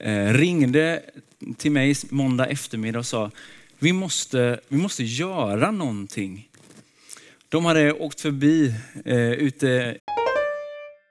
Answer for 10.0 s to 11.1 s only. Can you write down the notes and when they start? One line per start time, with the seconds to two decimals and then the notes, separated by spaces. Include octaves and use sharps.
10.08 G#5
10.17 A#4
10.26 C5
10.36 D5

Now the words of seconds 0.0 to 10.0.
ringde till mig måndag eftermiddag och sa, vi måste, vi måste göra någonting. De hade åkt förbi ute